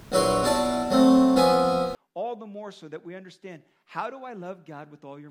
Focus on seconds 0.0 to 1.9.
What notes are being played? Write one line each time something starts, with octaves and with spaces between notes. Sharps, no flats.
A#1 F#3 E4 B4 C#5 C6
B2 E4 D5 A5
F#3 A3 C4
F3 B3 E5 G#5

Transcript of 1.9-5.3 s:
all the more so that we understand how do I love God with all your